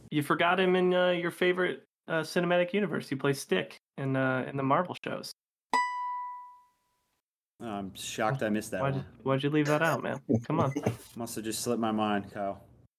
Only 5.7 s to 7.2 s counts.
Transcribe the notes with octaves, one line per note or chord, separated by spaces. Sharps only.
B5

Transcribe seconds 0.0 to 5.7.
You forgot him in uh, your favorite uh, cinematic universe. He plays Stick in uh, in the Marvel shows.